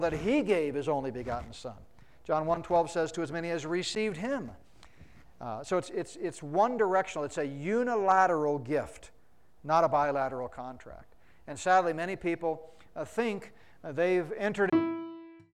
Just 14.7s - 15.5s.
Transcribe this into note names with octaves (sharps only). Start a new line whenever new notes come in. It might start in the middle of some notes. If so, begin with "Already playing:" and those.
E4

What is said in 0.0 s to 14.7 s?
that he gave his only begotten Son. John 1:12 says, To as many as received him. Uh, so it's, it's, it's one directional, it's a unilateral gift, not a bilateral contract. And sadly, many people uh, think uh, they've entered